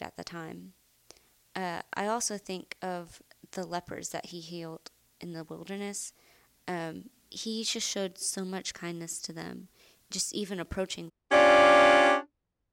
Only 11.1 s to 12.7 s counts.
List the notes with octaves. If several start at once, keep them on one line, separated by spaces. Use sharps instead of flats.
C#4 D4 F4 G4 D5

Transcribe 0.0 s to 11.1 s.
at the time. Uh, I also think of the lepers that he healed in the wilderness. Um, he just showed so much kindness to them, just even approaching